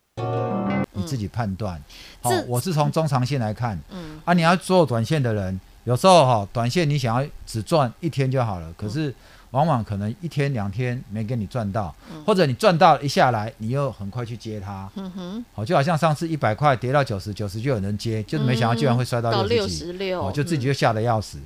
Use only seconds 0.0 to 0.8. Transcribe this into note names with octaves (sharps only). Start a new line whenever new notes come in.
A#2 C#4 D4 F#4 A#4 D#5
A#3 C5
G3 E4 D5
G2 C#3 C4 E4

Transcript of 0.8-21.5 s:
你自己判断。好，我是从中长线来看，嗯，啊，你要做短线的人。有时候哈，短线你想要只赚一天就好了，可是往往可能一天两天没给你赚到，或者你赚到一下来，你又很快去接它。嗯哼，好，就好像上次一百块跌到九十九十就有人接，就是没想到居然会摔到六十六，哦，就自己就吓得要死。